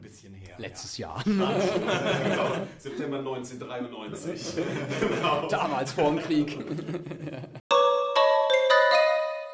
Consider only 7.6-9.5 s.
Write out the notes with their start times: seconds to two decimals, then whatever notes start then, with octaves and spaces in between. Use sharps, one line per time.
7.71 B4 C#5 A#5 C#6 D6 E7
8.16 C#5 D#5 A5 B5 C#6
8.50 C5 C7
8.70 C#5 D#5 B5 D#6 F#6 A6
8.91 D#5 F5 D#6 A#6 D#7